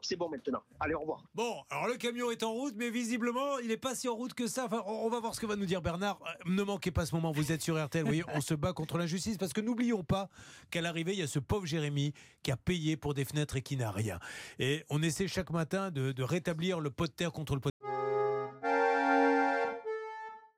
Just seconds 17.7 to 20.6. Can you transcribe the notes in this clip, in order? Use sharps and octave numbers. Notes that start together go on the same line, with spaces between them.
C3 G#4
C#4 A#4 F5 G5 A5
A4